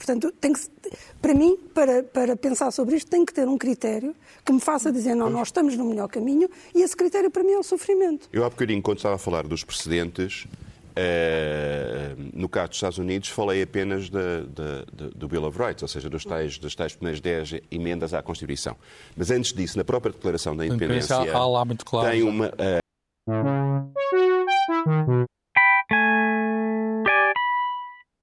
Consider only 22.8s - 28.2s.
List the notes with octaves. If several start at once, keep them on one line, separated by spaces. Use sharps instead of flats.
A2
C#3
C#5
F#4
G5
E4
D#3
B2
G5 B5
A3 G#5
G4 D5 G#5
B5